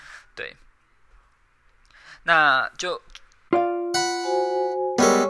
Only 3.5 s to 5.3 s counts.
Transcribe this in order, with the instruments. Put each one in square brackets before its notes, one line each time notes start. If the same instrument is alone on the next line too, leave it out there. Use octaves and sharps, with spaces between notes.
[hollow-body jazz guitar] F4 D5 F5
[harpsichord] F#5 B5
[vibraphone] F#4 C5 G#5
[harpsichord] G3 G#3 A4 [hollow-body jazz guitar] B3 A#4 [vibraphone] C#5 C#6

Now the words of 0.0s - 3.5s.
对，那就